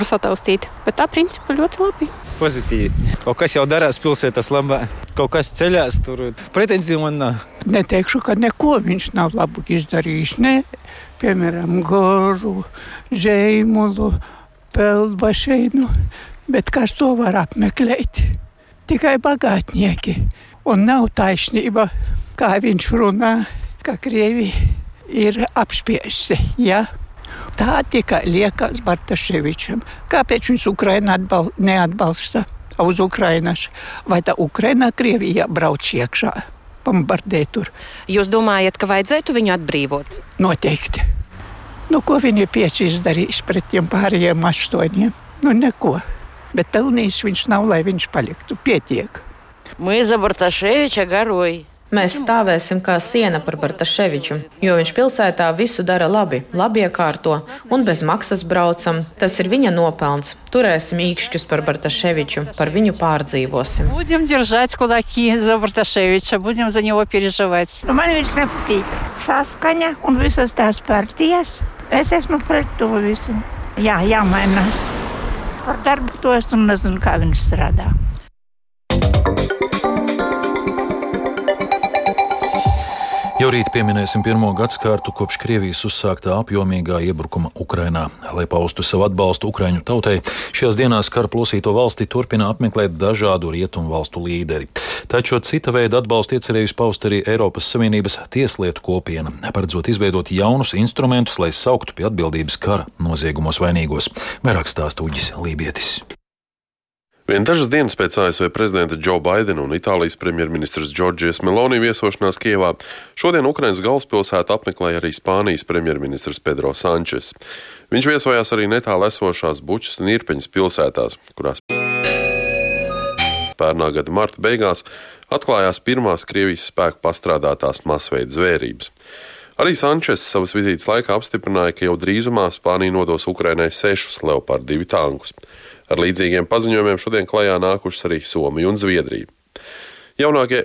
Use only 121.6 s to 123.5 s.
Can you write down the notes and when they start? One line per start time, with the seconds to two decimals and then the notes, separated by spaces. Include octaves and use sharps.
121.69 B2 G#3 D#7
122.04 F1 G4 C#5 E5
122.90 D#6
123.18 E2 G5 G7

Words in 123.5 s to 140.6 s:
pērnā gada marta beigās atklājās pirmās Krievijas spēku pastrādātās masveida zvērības. Arī Sančes savas vizītes laikā apstiprināja, ka jau drīzumā Spānija nodos Ukrainai sešus Leopard 2 tankus. Ar līdzīgiem paziņojumiem šodien klajā nākušas arī Somija un Zviedrija. Jaunākie